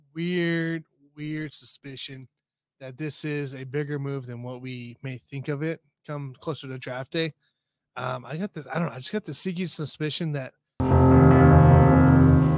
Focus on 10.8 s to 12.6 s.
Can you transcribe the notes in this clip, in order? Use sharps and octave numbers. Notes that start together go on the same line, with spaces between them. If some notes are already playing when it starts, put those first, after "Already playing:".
Already playing: F1
F1
D#2
D#2
F1
F1
F1
D#2
F1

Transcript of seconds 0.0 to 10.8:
weird, weird suspicion that this is a bigger move than what we may think of it come closer to draft day. Um, I got this, I don't know, I just got the sneaky suspicion that